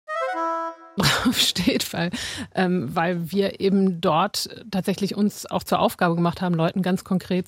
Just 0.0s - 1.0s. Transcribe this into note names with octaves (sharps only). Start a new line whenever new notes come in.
D#5
E5
C5
F#5
E4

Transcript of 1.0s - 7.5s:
draufsteht, weil, ähm, weil wir eben dort tatsächlich uns auch zur Aufgabe gemacht haben, Leuten ganz konkret